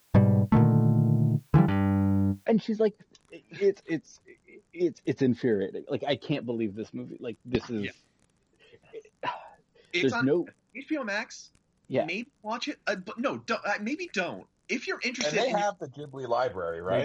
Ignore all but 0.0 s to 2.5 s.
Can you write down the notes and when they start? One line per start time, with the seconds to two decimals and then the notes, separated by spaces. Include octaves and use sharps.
0.14 G#2 B2 G3
0.52 A#2 D3 D#3 A3
1.54 D3 E3 F3 G3
1.68 G2